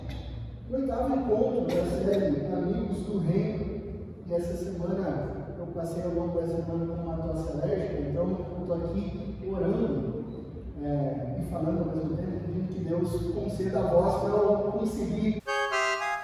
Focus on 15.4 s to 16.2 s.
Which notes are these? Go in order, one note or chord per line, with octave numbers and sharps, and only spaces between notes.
G#4 C#5 G6
G4 E5 C6 D#6 F6
F5 G#5 D#6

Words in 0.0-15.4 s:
no oitavo encontro da série Amigos do Reino. E essa semana eu passei longo da semana com uma tosse alérgica, então eu estou aqui orando é, e falando ao mesmo tempo, pedindo que Deus conceda a voz para eu conseguir